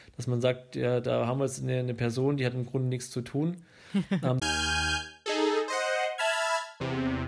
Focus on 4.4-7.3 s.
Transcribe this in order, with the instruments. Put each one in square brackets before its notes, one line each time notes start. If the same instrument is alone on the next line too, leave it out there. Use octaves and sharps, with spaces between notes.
[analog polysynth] D#2 G#5 F6 G6
D#4 G#4 A4
C5 D#5 F#5
E5 A5 B5 F6 G#6
E2 C3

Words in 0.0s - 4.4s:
dass man sagt, ja, da haben wir jetzt eine, eine Person, die hat im Grunde nichts zu tun, ähm,